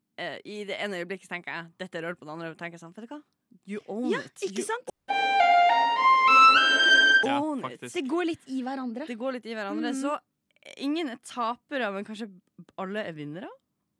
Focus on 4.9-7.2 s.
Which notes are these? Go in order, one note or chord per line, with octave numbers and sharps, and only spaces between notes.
G5
F5
A#5
C6
E6
G6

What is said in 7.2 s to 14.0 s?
Ja, it. Det går litt i hverandre. Det går litt i hverandre. Mm. Så ingen er tapere, men kanskje alle er vinnere?